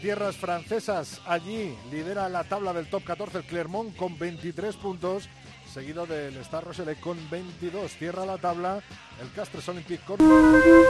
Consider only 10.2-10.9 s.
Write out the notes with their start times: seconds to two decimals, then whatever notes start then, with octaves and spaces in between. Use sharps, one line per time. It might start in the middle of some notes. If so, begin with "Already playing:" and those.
Already playing: D#4
10.29 C5
10.42 B4
10.53 C5
10.64 E4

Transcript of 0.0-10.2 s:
tierras francesas. Allí lidera la tabla del top 14 el Clermont con 23 puntos, seguido del Star Rochelet con 22. Cierra la tabla el Castres Olympique con